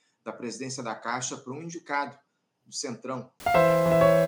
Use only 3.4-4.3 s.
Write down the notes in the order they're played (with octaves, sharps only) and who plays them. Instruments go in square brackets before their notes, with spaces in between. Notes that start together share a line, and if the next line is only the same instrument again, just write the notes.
[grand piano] F5
E3 C5 E5
E3
E5
C#5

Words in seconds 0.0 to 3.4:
da presidência da Caixa para um indicado do Centrão,